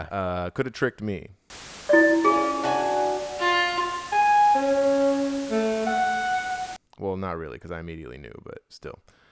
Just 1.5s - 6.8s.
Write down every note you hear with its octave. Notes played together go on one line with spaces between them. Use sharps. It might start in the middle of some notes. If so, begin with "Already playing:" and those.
E4 D5
C#4 F4 G#4
D4 F#4 G#5
F4
G#5
C#4
A3
F#5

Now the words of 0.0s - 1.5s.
Uh, could have tricked me.